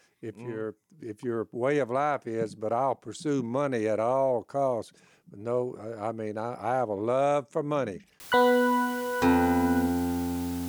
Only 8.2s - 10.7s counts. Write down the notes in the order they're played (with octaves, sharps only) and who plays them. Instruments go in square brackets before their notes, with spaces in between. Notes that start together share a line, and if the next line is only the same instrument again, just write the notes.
[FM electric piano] B3 B5 F#6
[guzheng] F2